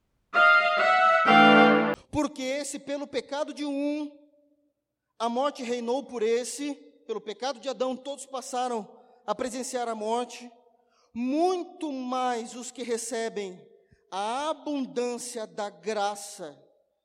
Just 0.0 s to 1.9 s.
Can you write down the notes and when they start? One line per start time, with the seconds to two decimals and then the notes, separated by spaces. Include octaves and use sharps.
0.34 D#5 F5
0.79 E5 F#5
1.26 E3 A3 D4 F5 G5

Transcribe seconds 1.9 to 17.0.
porque se pelo pecado de um a morte reinou por esse, pelo pecado de Adão todos passaram a presenciar a morte, muito mais os que recebem a abundância da graça